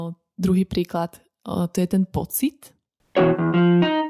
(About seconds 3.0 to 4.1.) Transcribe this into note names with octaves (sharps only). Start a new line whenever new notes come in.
B2 E3 B3 F#4 C#5
E2
F3
D#4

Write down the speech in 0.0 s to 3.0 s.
druhý príklad, to je ten pocit,